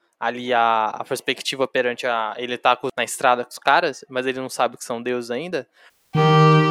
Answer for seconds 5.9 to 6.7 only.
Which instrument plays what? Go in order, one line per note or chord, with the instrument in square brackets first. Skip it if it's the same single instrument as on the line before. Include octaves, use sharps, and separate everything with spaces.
[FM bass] D#3 [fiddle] G4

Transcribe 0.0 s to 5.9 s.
ali a, a perspectiva perante a... ele tá na estrada com os caras, mas ele não sabe que são deuses ainda,